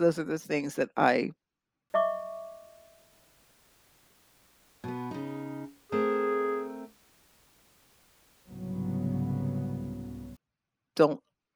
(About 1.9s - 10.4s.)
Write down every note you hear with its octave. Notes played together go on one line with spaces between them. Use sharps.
D#5 E5 C#6 D6
B2 B3
C#3 D#4
A3 C4 G#4 A#4
C2 G#2 C#3 F#3 B3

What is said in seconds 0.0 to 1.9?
Those are the things that I